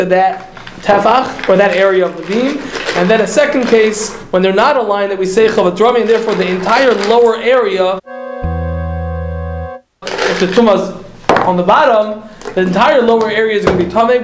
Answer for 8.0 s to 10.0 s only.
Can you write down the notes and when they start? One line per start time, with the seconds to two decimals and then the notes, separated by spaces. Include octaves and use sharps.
8.06 B3 C5 C#5
8.44 E2